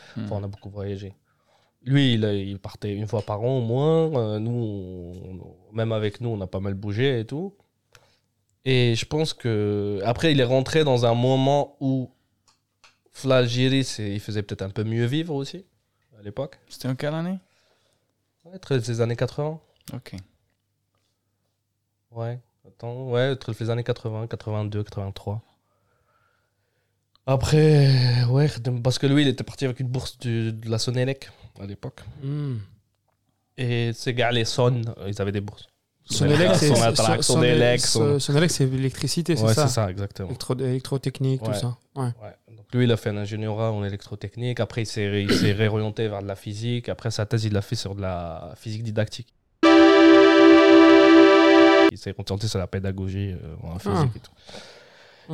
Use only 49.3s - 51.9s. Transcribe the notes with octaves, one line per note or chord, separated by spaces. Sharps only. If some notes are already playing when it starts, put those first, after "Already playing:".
E4 G4 D5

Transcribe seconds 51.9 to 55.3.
Il s'est orienté sur la pédagogie euh, en physique et tout.